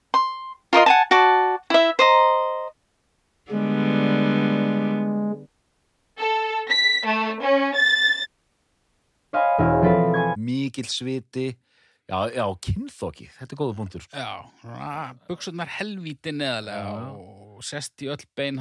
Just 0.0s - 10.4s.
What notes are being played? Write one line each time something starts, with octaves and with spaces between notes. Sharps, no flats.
C6
F4 A#4 D#5 C6
F#5 G#5 A5
F#4 D5 A5
E4 E5
C5 D#5 A#5
D3 G3 G#3 B3
A4
B6
A3
C#4
A6
C5 C#5 D#5 F5 G#5 B5
E1 E4 F5
F3 C4 F4 A4 B4
G#5 C#6 G#6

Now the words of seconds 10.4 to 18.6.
mikil sviti já, já, kynþóki, þetta er góða punktur sko. já, svona buksunar helvíti neðarlega og sest í öll bein